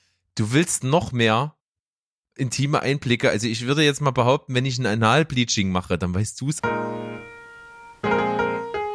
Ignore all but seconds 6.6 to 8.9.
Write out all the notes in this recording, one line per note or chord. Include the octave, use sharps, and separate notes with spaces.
A#2 G#3 D#4 A#4
A#2 F3 G#3 C4 G#4
A#4
G#4
A#4
G#4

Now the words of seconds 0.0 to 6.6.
du willst noch mehr intime Einblicke. Also ich würde jetzt mal behaupten, wenn ich ein Analbleaching mache, dann weißt du es